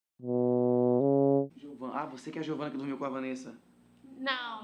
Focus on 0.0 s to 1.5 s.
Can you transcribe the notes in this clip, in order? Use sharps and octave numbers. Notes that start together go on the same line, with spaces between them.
B2
C#3